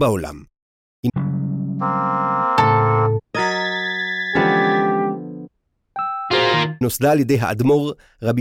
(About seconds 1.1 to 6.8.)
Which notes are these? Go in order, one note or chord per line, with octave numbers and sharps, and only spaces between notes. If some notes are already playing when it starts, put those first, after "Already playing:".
C#3 F#3 G3
A#3 C4
A2 C#3 A4
F#3 A#4 D#5 G#6 A6 B6
D3 E3 F3 G#3 B3 C#4 G4
G5 E6
A#3 F4 F#4 G#4 C5
D#3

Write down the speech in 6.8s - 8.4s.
נוסדה על ידי האדמו"ר רבי